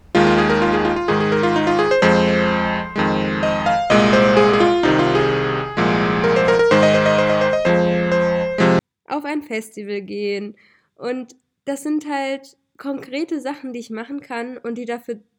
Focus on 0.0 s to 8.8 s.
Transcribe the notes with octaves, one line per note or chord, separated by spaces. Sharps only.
D#2 D#3 G#3 F4
F4
G#4
A#4
F4
G#4
F4
F4
G#2 D#3 G#3 G#4
G#4
A#4
F4
D#4
F4
G#4
C5
F2 F3 G#3 C5
F2 D#3 G#3
D#5
F5
C2 A#2 G#3 D#5
C5
G#4
G#4
F4
C2 C3 D#3 D#4
F4
G#4
C2 A#2 F3 G#3
A#4
C5
A#4
A#4
G#2 D#3 G#3 C5
D#5
C5
D#5
C5
D#5
C5
D#5
F2 F3 G#3 C5
C5
C3 F3 G#3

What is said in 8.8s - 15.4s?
auf ein Festival gehen und das sind halt konkrete Sachen, die ich machen kann und die dafür